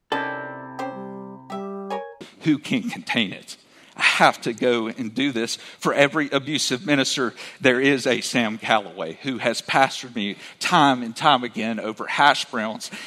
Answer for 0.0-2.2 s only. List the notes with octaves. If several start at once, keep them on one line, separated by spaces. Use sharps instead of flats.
C3 D#3 C4 C#4 E4 A4 D5
C#4 G4 C5
G3
G3 G4 E5
A#4 C#5 G#5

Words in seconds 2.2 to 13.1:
Who can contain it? I have to go and do this. For every abusive minister, there is a Sam Calloway who has pastored me time and time again over hash browns